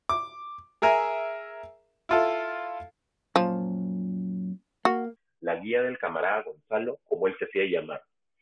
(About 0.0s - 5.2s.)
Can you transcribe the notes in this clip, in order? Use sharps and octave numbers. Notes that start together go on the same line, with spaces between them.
D6
G#4 A#4 E5 G#5 A#5
E4 F4 A4
F#2 A#2 F3
A#3 F#4